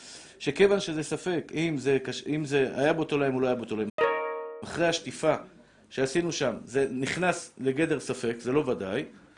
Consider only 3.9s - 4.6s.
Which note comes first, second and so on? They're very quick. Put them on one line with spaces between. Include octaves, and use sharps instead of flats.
D#5 A#4 C#5